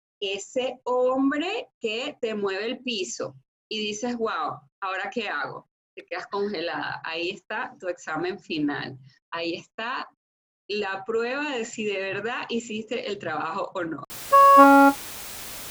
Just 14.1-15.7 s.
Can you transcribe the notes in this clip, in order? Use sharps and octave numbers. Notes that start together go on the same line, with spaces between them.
C#5
C#4